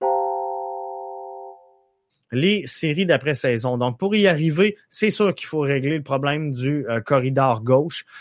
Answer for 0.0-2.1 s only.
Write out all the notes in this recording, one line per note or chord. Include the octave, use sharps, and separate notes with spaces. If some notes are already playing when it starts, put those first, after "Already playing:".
G4 C5 F5 G5 A5 A#5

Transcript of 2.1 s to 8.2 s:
les séries d'après-saison. Donc, pour y arriver, c'est sûr qu'il faut régler le problème du euh, corridor gauche.